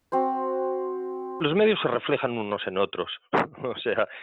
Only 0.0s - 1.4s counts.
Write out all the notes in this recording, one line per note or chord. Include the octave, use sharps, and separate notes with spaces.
C4 F#4 C5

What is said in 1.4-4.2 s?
los medios se reflejan unos en otros. o sea,